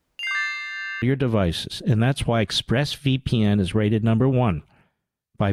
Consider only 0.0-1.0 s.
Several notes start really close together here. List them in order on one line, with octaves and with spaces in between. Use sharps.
F7 C7 G6 D6 A6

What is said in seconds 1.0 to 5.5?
your devices, and that's why ExpressVPN is rated number one by